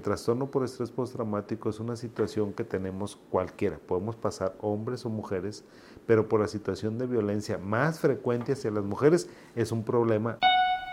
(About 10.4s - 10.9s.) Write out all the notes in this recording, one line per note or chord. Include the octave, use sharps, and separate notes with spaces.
F#5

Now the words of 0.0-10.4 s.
trastorno por estrés postraumático es una situación que tenemos cualquiera, podemos pasar hombres o mujeres, pero por la situación de violencia más frecuente hacia las mujeres es un problema